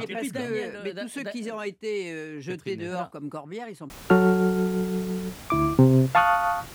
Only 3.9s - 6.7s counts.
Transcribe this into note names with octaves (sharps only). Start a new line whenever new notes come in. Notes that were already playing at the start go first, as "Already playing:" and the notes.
F#3 F#4 A4 F6
D2 E4 D6
C3
F5 A5 C#6 D#6 F6 F#6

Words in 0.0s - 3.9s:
parce que- euh, tous ceux qui ont été euh, jetés dehors comme Corbière, ils sont